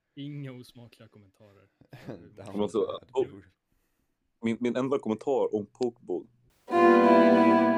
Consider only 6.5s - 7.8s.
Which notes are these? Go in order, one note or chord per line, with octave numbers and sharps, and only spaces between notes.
A#2 G3 B3 F4
E4
E4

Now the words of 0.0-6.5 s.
Inga osmakliga kommentarer. Alltså, oh. Min, min enda kommentar om pokeball.